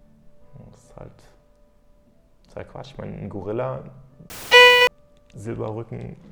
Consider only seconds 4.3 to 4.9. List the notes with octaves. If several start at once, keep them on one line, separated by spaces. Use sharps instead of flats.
B4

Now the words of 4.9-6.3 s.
Silberrücken,